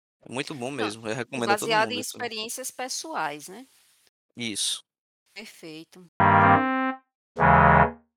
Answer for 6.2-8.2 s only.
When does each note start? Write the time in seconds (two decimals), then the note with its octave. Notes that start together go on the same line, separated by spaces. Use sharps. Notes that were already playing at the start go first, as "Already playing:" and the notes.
Already playing: G2 D#3 G3 A#3
6.42 C4
7.38 D#2 C#3 E3 G#3